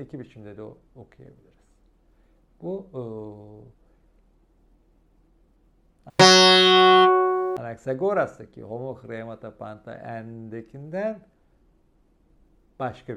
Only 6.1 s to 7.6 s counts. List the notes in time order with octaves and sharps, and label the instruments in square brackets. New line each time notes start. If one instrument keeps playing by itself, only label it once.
[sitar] F#3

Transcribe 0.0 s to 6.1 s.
iki biçimde de okuyabiliriz. Bu e,